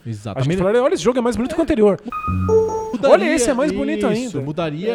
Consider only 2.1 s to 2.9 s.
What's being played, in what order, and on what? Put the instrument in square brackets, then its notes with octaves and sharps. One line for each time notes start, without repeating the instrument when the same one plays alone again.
[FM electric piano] D#6
F#2
A4
A4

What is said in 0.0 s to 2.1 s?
A Exatamente. gente falaria, olha, esse jogo é mais bonito que o anterior.